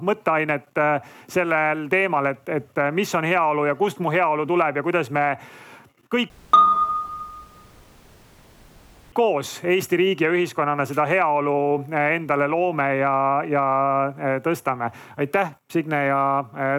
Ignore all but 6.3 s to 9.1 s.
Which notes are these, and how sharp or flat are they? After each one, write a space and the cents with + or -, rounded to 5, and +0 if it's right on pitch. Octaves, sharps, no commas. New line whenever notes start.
D#6 -20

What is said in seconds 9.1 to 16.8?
koos Eesti riigi ja ühiskonnana seda heaolu eh, endale loome ja, ja eh, tõstame. aitäh, Signe ja eh,